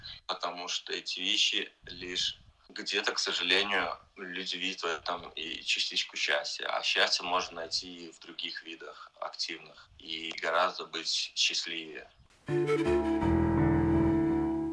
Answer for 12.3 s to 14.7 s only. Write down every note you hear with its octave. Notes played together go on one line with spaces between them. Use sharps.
D3 F4
A4
E4
D2 F4
E4
E1 E4
D3
D2
D2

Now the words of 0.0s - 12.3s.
потому что эти вещи лишь где-то, к сожалению, люди видят в этом и частичку счастья. А счастье можно найти в других видах активных. И гораздо быть счастливее.